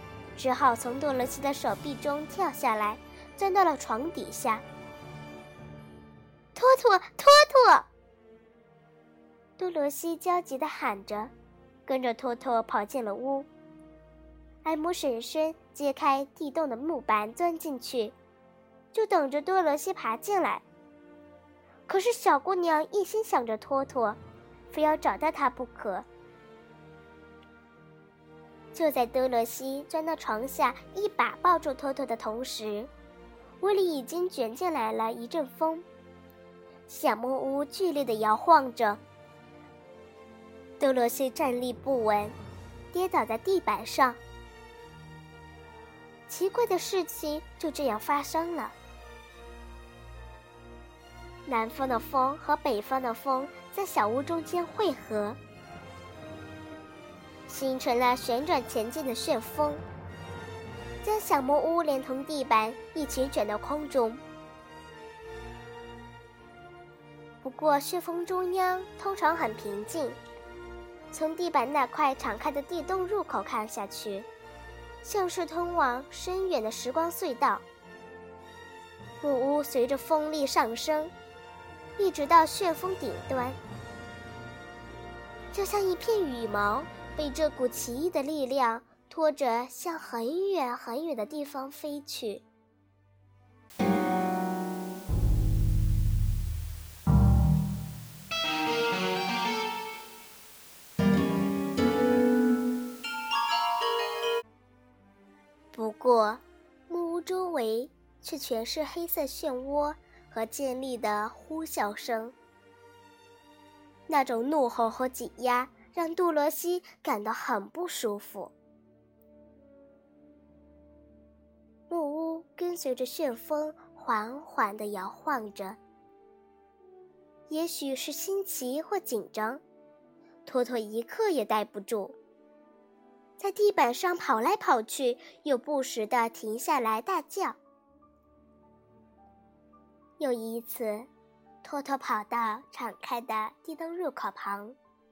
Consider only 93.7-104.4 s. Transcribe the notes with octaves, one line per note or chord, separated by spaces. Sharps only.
F#3 G3 A#3 D#4 F4 F#4
D#1 G#1
C#2 A#2 D#3 G3
E5
D#3
A#3
F#3
G5
A#3
A4
G3 A#3 A#4 D5 D#5
G3 C#4
A#3 B3 C#4 D4 A4 B4
A5 F6 D7 E7 F7 G7
A#5 C#6 D6 G#6
F5 A#5 B5 E6 G#6 D7
G#4 A#4 D#5 C#6 G#6 F#7
D#5 F5 G#5
A#4 B5 D#7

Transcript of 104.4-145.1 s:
不过，木屋周围却全是黑色漩涡和尖利的呼啸声。那种怒吼和挤压让杜罗西感到很不舒服。跟随着旋风缓缓地摇晃着，也许是新奇或紧张，托托一刻也待不住，在地板上跑来跑去，又不时地停下来大叫。有一次，托托跑到敞开的地洞入口旁，